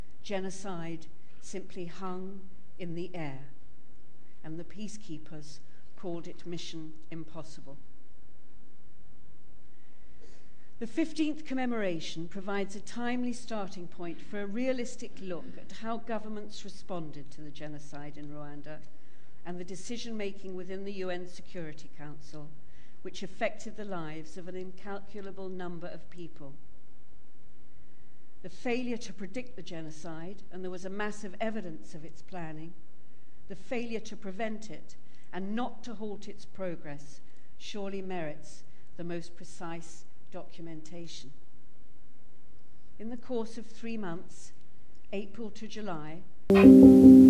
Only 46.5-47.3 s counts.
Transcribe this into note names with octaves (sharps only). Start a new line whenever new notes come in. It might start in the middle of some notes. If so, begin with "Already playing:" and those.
Already playing: G3
C4
C4
C4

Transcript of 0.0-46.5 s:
genocide simply hung in the air, and the peacekeepers called it Mission Impossible. The 15th commemoration provides a timely starting point for a realistic look at how governments responded to the genocide in Rwanda and the decision making within the UN Security Council, which affected the lives of an incalculable number of people. The failure to predict the genocide, and there was a massive evidence of its planning, the failure to prevent it and not to halt its progress surely merits the most precise documentation. In the course of three months, April to July,